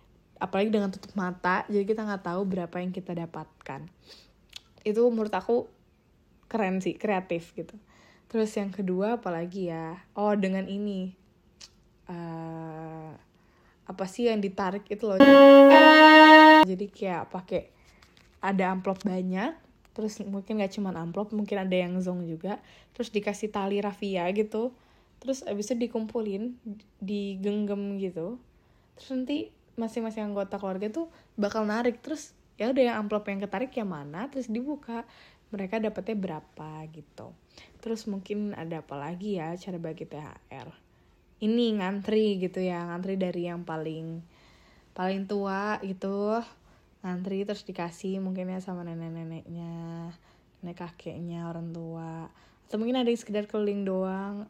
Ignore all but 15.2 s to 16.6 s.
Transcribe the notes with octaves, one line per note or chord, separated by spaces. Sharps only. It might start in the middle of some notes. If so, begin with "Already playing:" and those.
Already playing: C#4
D#4